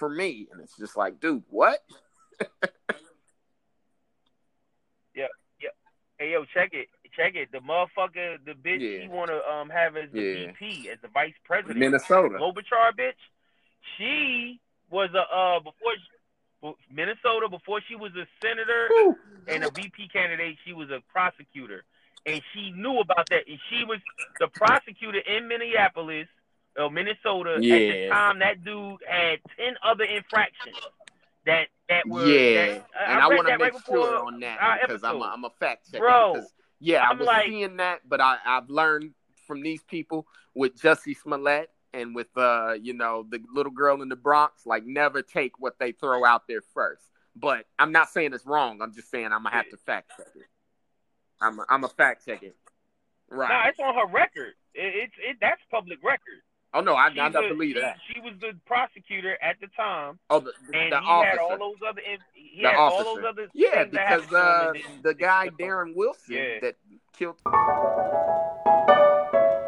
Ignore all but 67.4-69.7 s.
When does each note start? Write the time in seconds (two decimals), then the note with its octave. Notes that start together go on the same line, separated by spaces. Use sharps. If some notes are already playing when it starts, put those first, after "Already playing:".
67.46 D6
67.53 A5 C#6
67.68 D5 F#5
67.83 C#5 E5
67.97 D5 F#5
68.12 E5 G#5
68.28 E5 G#5
68.66 E5 G#5
68.88 D5 F#5
69.33 C#5 E5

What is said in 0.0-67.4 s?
for me. And it's just like, dude, what? Yeah, yeah. Hey yo, check it, check it. The motherfucker, the bitch Yeah. he wanna um have as the Yeah. VP, as the vice president. Minnesota. Klobuchar bitch. She was a uh before she, Minnesota before she was a senator Whew. and a VP candidate. She was a prosecutor, and she knew about that. And she was the prosecutor in Minneapolis, uh, Minnesota. At the time, that dude had ten other infractions that that were. Yeah. that, and I read want to make right sure on that because I'm a. I'm a fact checker. Bro, because, yeah, I'm I was like- seeing that, but I, I've learned from these people with Jussie Smollett and with uh, you know, the little girl in the Bronx, like never take what they throw out there first. But I'm not saying it's wrong. I'm just saying I'm gonna have to fact check it. I'm a, I'm a fact checker. Right. Nah, it's on her record. It's it that's public record. oh no, I, I don't believe that. She was the prosecutor at the time, Oh, the, the, and the he officer. had all those other. He the had officer. all those other. Yeah, because uh, him, and then- the guy Darren Wilson Yeah. that killed